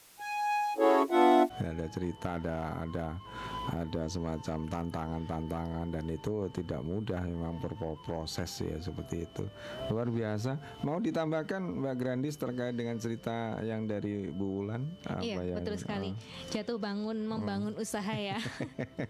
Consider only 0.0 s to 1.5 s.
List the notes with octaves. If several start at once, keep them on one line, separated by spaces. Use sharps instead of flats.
G#5
C#4 E4 F#4 G#4 A4 C#5
B3 D4 F4 E5 F#5